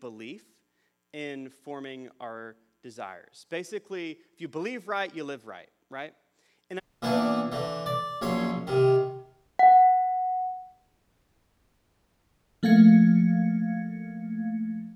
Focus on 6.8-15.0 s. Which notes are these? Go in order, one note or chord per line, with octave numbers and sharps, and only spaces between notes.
A#2 E3 B3 D4 E4
D3 E3
D5
A#1 F#2 C#5 B5 C6
C3 D#3
F#5
F3 A3 A#3 F5 G#6 C#7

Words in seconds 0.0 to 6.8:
belief in forming our desires. Basically, if you believe right, you live right, right? And